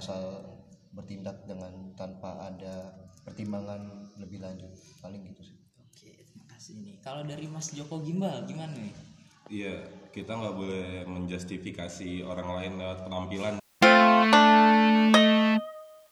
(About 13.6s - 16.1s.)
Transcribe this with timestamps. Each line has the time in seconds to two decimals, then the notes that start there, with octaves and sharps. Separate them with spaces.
13.82 A3 C4 F4
14.33 D4
15.14 D#5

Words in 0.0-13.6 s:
asal bertindak dengan tanpa ada pertimbangan lebih lanjut. Paling gitu sih. Oke terima kasih nih. Kalau dari Mas Joko Gimbal gimana nih? Iya, kita nggak boleh menjustifikasi orang lain lewat penampilan